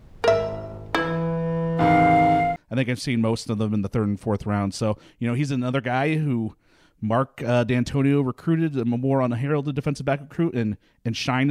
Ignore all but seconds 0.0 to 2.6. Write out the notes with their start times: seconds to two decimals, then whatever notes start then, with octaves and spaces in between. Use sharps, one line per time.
0.24 G#1 G#2 A#4 E5
0.95 E3 E4
1.79 D#2 G#2 C3 F5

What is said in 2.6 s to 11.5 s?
I think I've seen most of them in the third and fourth round. So you know he's another guy who. Mark uh, Dantonio recruited a more on a heralded defensive back recruit and and shined